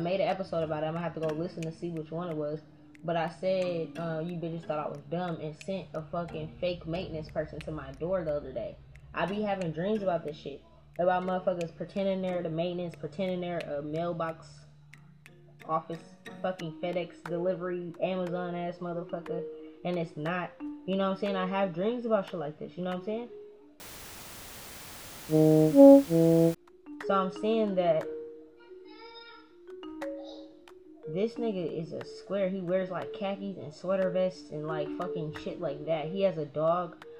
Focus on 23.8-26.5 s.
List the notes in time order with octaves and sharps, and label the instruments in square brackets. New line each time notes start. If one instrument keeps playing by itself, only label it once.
[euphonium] D#3
C#4
E3